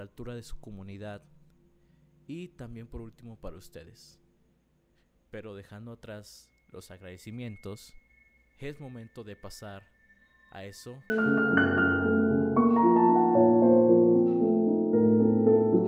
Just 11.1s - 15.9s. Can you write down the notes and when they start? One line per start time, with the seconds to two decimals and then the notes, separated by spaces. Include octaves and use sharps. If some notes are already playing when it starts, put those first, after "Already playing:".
Already playing: A3 F#6
11.18 F6
11.25 C#3
11.37 F6
11.51 F#2
11.57 F#6
11.77 F#2 F6
12.04 A3
12.30 C#3
12.56 A#3 C#6
12.76 A#5
12.83 F3
12.96 A5
13.08 D#4
13.15 F#5
13.35 A#2 C#5
13.61 A#3 C5
13.88 F3 A#4
14.14 C4
14.40 A3
14.67 D#4
14.93 A2 A#4
15.20 C4 A4
15.46 A3 A4
15.73 F#3